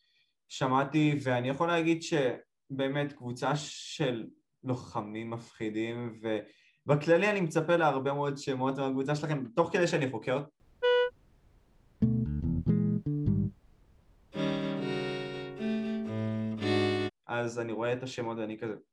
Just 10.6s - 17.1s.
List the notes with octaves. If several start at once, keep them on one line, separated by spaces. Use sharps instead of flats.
B4
D2 B2 A3
D2
F1 E2
A#2 E3 G#3
D3
A#1 G#2 D#3 G3
D#3 G3 C#4
C#3 F#4 A#4
A3 G4
A2
G#2 D4 F#4